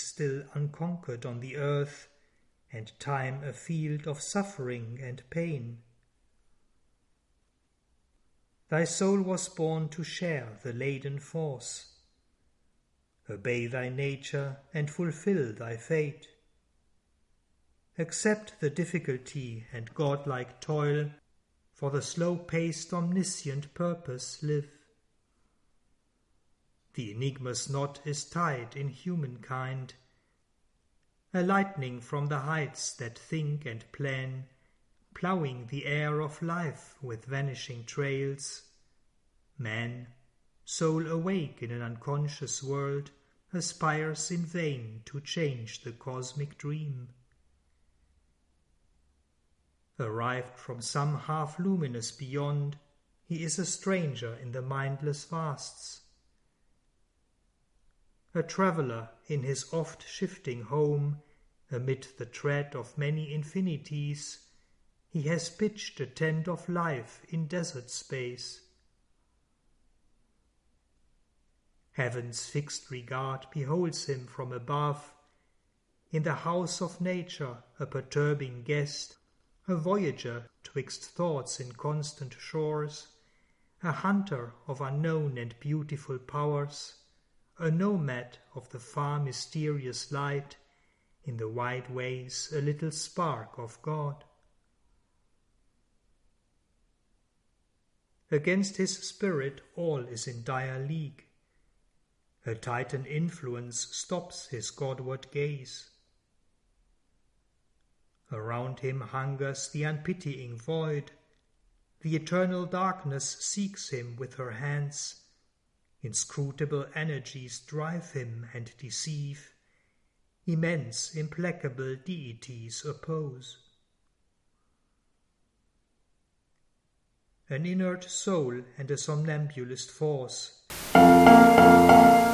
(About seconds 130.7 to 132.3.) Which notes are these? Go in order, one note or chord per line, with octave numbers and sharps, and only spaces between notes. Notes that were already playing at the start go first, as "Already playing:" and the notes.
F2 F5
A#3 F5
F2 F5
A#3 F5